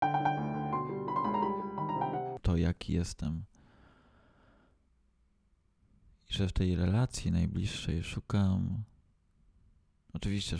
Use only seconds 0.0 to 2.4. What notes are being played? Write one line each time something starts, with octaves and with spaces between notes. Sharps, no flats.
D3 G5
G5
D3
G5
D2
D3
B2 C6
G3
G3 B5
C6
C#2 B5
A#5
G3 B5
G3
D#3 B5
A#5
C3
G5
C3 F#5